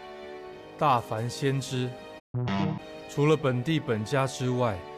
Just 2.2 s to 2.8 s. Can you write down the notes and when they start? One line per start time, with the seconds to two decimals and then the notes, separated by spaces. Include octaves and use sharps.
2.34 B2
2.48 G2
2.59 D#3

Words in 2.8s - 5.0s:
除了本地本家之外，